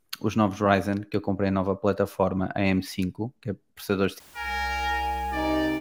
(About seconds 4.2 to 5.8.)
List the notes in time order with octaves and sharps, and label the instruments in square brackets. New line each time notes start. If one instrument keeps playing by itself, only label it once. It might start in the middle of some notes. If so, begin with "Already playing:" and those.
[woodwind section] C2 G#5 [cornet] A#4
[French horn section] C3 D#4 [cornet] D5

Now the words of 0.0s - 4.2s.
os novos Ryzen, que eu comprei a nova plataforma a M5, que é processadores de